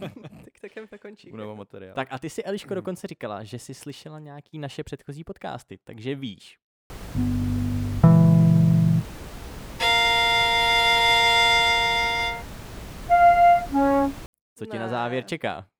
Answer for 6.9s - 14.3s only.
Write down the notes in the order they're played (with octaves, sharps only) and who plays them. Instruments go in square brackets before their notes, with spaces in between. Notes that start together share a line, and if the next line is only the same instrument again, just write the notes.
[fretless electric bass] G1 B3
[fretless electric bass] A#2 C#3 G#3 [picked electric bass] E3
[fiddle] A#4 F5
[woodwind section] F5
C#4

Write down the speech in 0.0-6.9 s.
tak takem to končí. Materiál. tak a ty si, Eliško, Mhm. dokonce říkala, že jsi slyšela nějaký naše předchozí podcasty, takže víš,